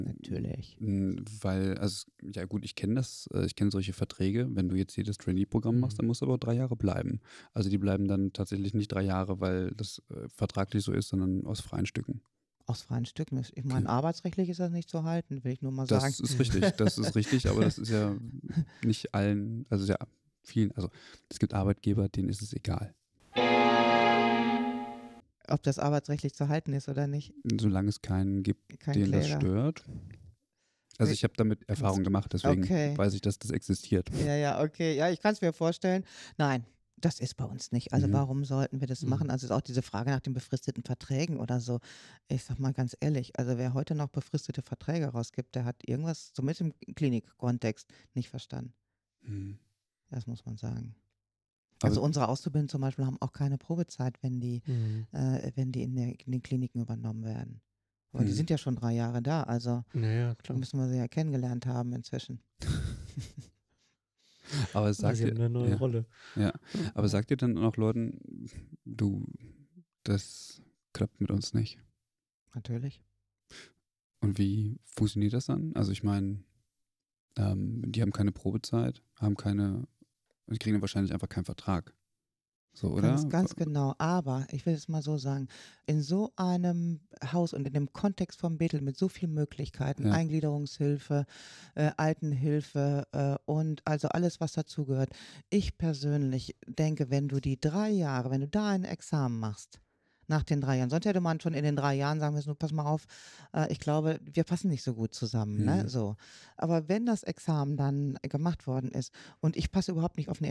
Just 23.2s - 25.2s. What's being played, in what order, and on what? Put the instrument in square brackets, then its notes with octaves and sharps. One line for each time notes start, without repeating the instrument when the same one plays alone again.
[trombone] A#2 [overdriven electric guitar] A#3 A4 [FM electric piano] B3 [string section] G#4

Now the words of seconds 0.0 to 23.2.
Natürlich. Weil, also, ja gut, ich kenne das, äh, ich kenne solche Verträge. Wenn du jetzt jedes Trainee-Programm machst, mhm. dann musst du aber drei Jahre bleiben. Also die bleiben dann tatsächlich nicht drei Jahre, weil das äh, vertraglich so ist, sondern aus freien Stücken aus freien Stücken. Ich meine, arbeitsrechtlich ist das nicht zu halten, will ich nur mal das sagen. Das ist richtig, das ist richtig, aber das ist ja nicht allen, also ja vielen, also es gibt Arbeitgeber, denen ist es egal.